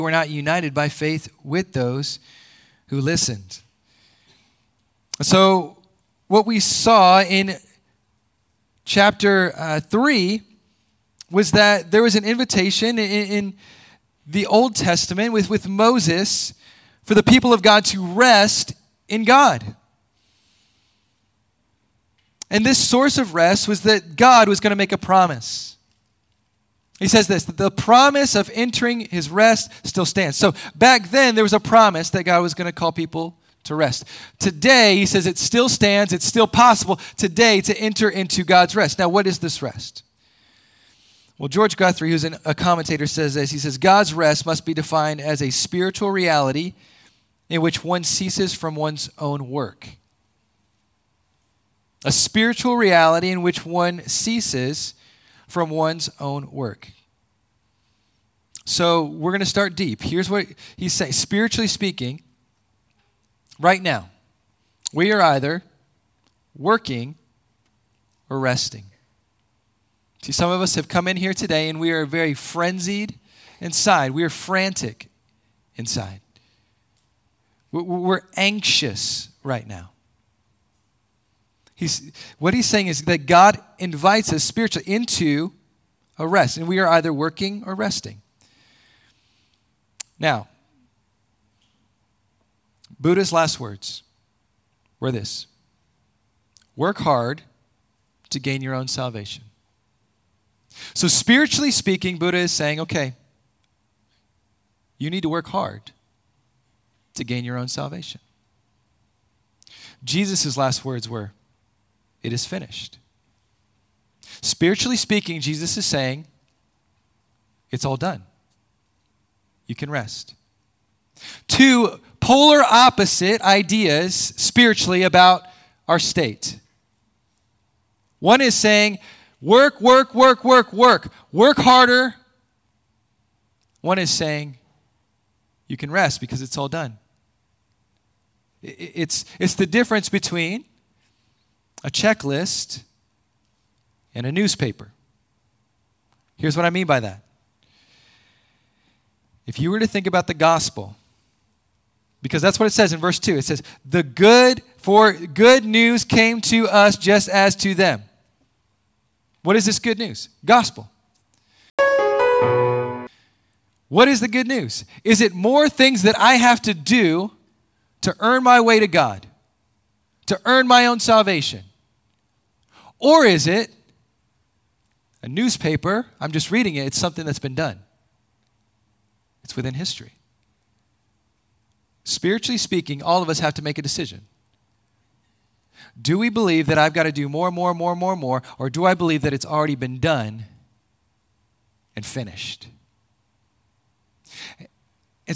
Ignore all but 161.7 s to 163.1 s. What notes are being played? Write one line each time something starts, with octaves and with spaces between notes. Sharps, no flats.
C#5
G#4
B4
B2 B3 B4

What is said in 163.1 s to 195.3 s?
What is the good news? Is it more things that I have to do to earn my way to God, to earn my own salvation? Or is it a newspaper? I'm just reading it, it's something that's been done, it's within history. Spiritually speaking, all of us have to make a decision. Do we believe that I've got to do more, more, more, more, more, or do I believe that it's already been done and finished? And